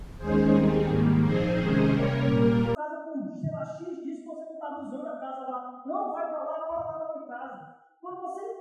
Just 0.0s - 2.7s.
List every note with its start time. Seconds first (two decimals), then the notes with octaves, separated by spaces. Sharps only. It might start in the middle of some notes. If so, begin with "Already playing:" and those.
0.18 D#2 D#3 G#3 C#4 G#4 C5
0.53 D#2 D#3 G3 C4 D#4 G#4
0.87 G#2 D#3 G3 A#3
1.22 A#2 F3 C4 D#4 G#4 C5
1.57 C3 D#3 G#3 C#4
1.91 C3 G3 A#3 C#4 A#4 C#5
2.26 A#2 G3 A#3 A#4